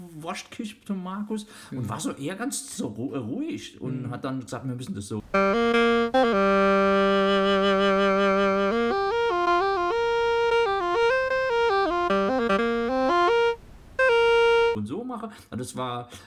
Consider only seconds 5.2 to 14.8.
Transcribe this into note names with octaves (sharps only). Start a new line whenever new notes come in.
G3
A#3
A#3
C4
A#3
G3
A#3
G4
A#4
F4
F4
G4
F4
A#4
A#4
G4
F4
A#4
C5
C5
A#4
G4
D#4
F4
G3
C4
A#3
G3
A#3
C4
F4
A#4
C5
A#4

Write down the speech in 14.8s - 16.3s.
und so machen. Und das war,